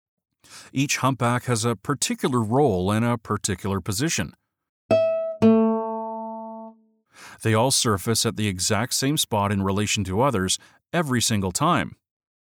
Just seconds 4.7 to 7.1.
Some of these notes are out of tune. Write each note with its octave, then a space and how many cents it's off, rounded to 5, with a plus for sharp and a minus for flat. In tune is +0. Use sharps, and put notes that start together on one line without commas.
E5 -20
A3 +25